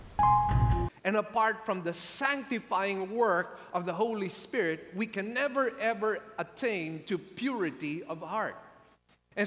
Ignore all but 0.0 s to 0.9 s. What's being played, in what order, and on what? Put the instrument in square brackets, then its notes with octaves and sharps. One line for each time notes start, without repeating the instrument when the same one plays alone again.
[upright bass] E1 [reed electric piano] G#5 C6
[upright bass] F1 A#1
E2 F4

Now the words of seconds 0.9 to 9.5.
and apart from the sanctifying work of the Holy Spirit, we can never ever attain to purity of heart. And